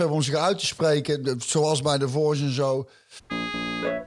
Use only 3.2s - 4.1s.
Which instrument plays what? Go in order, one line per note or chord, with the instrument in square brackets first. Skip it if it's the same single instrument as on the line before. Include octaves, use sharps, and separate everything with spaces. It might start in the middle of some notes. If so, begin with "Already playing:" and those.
[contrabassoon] A#1 [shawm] G#4
[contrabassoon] A#1
[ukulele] B4 C#5 E5